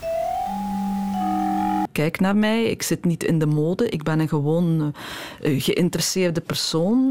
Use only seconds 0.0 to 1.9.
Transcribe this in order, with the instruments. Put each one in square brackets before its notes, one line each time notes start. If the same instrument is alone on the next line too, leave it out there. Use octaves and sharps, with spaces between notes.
[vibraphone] E5
F5
F#5
G5
G3 G#5
G3
G3
F#5
D#4 G5
G5
G3
G#5
D#4